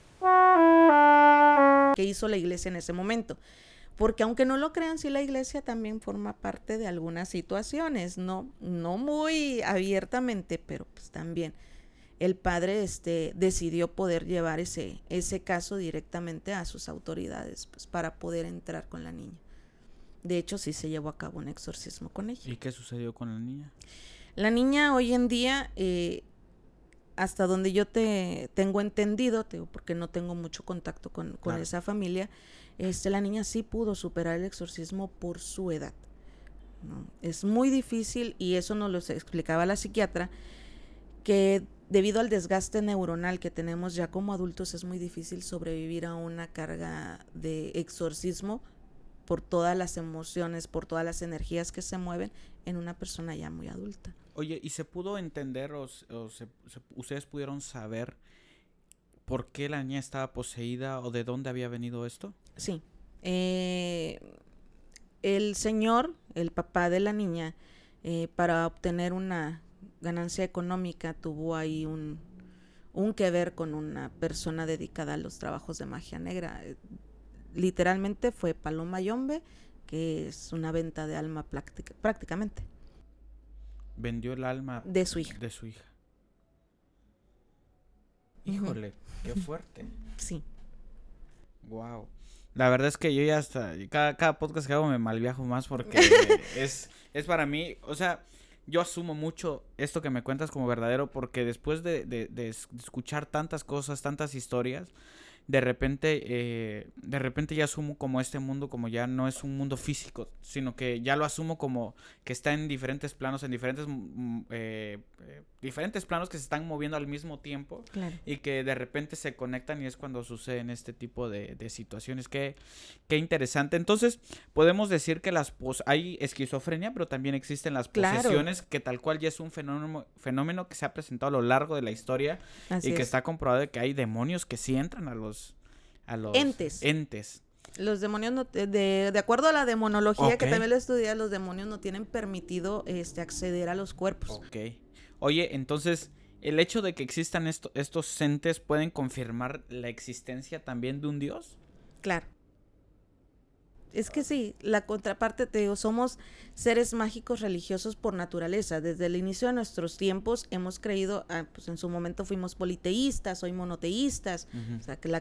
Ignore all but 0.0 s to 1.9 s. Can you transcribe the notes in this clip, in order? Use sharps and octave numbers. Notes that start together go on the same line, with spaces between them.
F#4
E4
D4
C#4